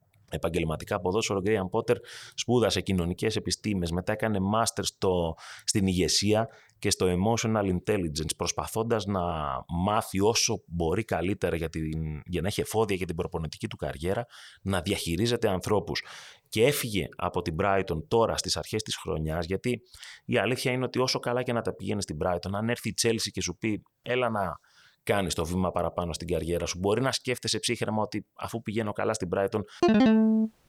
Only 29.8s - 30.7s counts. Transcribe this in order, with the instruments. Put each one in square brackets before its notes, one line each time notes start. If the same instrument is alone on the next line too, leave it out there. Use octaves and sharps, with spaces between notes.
[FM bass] F4
A3
G#3
C4
A3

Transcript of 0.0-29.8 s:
επαγγελματικά ποδόσφαιρο. Ο Γκρέιαν Πότερ σπούδασε κοινωνικές επιστήμες, μετά έκανε μάστερ στο, στην ηγεσία και στο emotional intelligence, προσπαθώντας να μάθει όσο μπορεί καλύτερα για, την, για να έχει εφόδια για την προπονητική του καριέρα, να διαχειρίζεται ανθρώπους. Και έφυγε από την Brighton τώρα στις αρχές της χρονιάς, γιατί η αλήθεια είναι ότι όσο καλά και να τα πηγαίνει στην Brighton, αν έρθει η Chelsea και σου πει, έλα να κάνεις το βήμα παραπάνω στην καριέρα σου. Μπορεί να σκέφτεσαι ψύχρεμα ότι αφού πηγαίνω καλά στην Brighton,